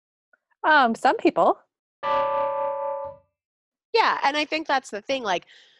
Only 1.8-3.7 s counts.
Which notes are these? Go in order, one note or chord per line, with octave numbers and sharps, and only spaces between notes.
C#5 D5 A5 B5 D6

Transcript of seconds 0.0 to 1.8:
Um, some people.